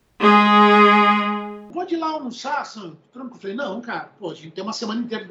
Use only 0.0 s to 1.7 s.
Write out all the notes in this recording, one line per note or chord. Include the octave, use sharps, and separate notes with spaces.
G#3 G#4